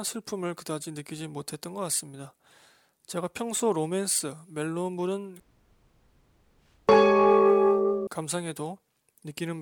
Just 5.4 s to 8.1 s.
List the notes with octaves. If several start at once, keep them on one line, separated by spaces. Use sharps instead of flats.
G#3 G4 A4 C#5 G#5 C#6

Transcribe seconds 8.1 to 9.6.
감상해도 느끼는